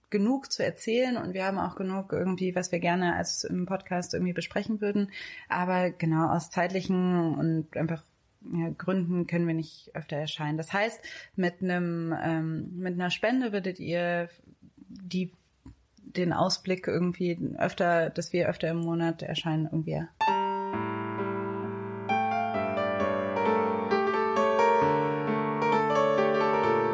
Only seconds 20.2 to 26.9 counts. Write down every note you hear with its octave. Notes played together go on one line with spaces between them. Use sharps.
A5
G3 A#5
A2
G3
A2
A3 G5
F5
G2 E5
D5
G2 C#5
A#4
A3 A4
A3 G4
G4
A4
A3 C#5
A#4
D3
A3
A#4
A3 A4
D5
C#5
A3 G4
G4
A4
A#4
A#2 A4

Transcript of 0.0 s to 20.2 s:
genug zu erzählen und wir haben auch genug irgendwie, was wir gerne als im Podcast irgendwie besprechen würden. Aber genau, aus zeitlichen und einfach ja, Gründen können wir nicht öfter erscheinen. Das heißt, mit einem ähm, mit einer Spende würdet ihr die den Ausblick irgendwie öfter, dass wir öfter im Monat erscheinen, irgendwie